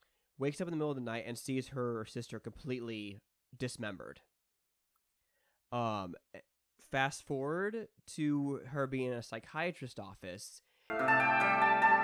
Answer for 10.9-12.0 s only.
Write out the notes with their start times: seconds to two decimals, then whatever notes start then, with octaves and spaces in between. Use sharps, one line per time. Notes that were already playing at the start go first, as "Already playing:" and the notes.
Already playing: A2 A3 F5
10.99 C3
11.08 A5
11.20 G5
11.40 G3 G5
11.61 A5
11.82 G3 A5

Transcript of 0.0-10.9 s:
wakes up in the middle of the night and sees her sister completely dismembered. Um fast forward to her being in a psychiatrist office,